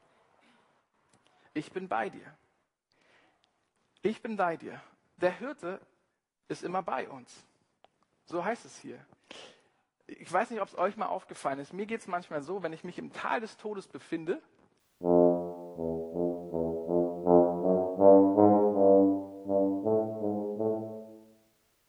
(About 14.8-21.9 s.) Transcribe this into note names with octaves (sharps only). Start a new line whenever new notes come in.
F2
E2
F2
E2
F2
F2
F#2
G2
G#2
G2
G2
A2
G#2
A2